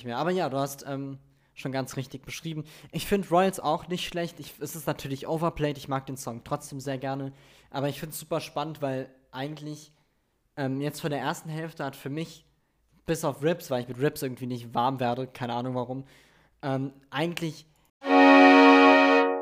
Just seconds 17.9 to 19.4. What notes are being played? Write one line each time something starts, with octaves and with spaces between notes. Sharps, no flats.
C#4 F#4 A#4 D#5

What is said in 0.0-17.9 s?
mehr. Aber ja, du hast ähm, schon ganz richtig beschrieben. Ich finde Royals auch nicht schlecht. Ich, es ist natürlich overplayed. Ich mag den Song trotzdem sehr gerne. Aber ich finde es super spannend, weil eigentlich ähm, jetzt von der ersten Hälfte hat für mich, bis auf Rips, weil ich mit Rips irgendwie nicht warm werde, keine Ahnung warum, ähm, eigentlich